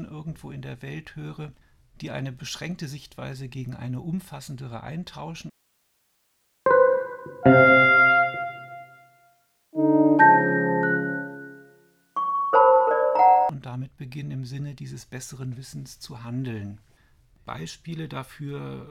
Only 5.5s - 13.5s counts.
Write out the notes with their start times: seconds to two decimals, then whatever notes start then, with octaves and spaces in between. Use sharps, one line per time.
6.66 B4 C5
7.46 C3 F5
9.76 D3 D#4
10.19 C#2 C#3 F3 A5 G6 A#6
10.83 F#6
12.16 C#6
12.53 A#4 C5 C#5 A5 B5
12.87 A#4 C5 D5
13.15 F#5 A#5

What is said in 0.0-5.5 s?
irgendwo in der Welt höre, die eine beschränkte Sichtweise gegen eine umfassendere eintauschen